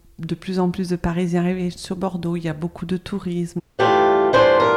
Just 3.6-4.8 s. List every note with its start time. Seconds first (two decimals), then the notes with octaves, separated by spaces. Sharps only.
3.79 G2 E3 A3 D4 F4 G4
4.33 G2 E3 A3 D4 F4 C5
4.60 A#4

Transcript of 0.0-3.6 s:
de plus en plus de Parisiens arrivent sur Bordeaux, il y a beaucoup de tourisme,